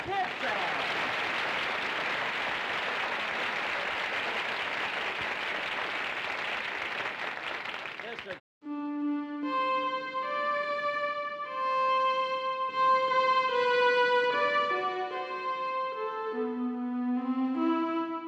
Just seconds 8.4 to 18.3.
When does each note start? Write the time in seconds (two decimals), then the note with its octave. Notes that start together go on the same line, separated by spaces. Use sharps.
8.64 D4
9.04 D4
9.46 C5
9.86 C5
10.27 D5
11.49 C5
12.71 C5
13.11 C5
13.52 B4
14.33 D5
14.73 F#4
15.14 C5
15.95 A4
16.36 B3
16.77 B3
17.17 C4
17.58 E4